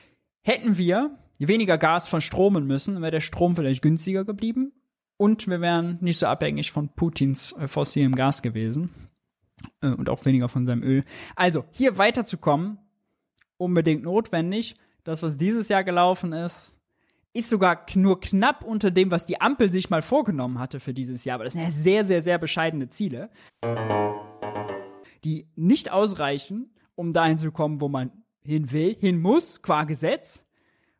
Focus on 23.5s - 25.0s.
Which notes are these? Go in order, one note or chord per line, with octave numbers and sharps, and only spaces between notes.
A#2
A2
G#2
G#2
G#2
G2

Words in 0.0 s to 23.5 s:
hätten wir weniger Gas verstromen müssen, wäre der Strom vielleicht günstiger geblieben und wir wären nicht so abhängig von Putins äh, fossilem Gas gewesen. Äh, und auch weniger von seinem Öl. Also, hier weiterzukommen, unbedingt notwendig. Das, was dieses Jahr gelaufen ist, ist sogar nur knapp unter dem, was die Ampel sich mal vorgenommen hatte für dieses Jahr. Aber das sind ja sehr, sehr, sehr bescheidene Ziele,